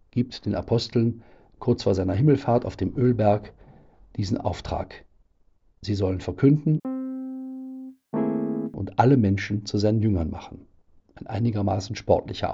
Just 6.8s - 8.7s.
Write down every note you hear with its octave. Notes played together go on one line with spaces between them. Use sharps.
C4
D#3 A3 A#3 C4 E4 G#4